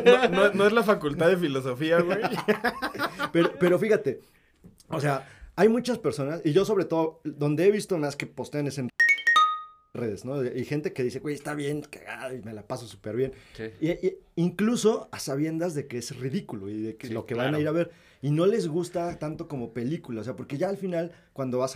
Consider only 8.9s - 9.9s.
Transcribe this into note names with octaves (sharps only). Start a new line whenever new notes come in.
A#6
C#7
G7
A#6
D#6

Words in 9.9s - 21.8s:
redes, ¿no? Y gente que dice, güey, está bien, cagada, y me la paso súper bien. Y, incluso a sabiendas de que es ridículo y de que lo que van a ir a ver. Y no les gusta tanto como película, o sea, porque ya al final, cuando vas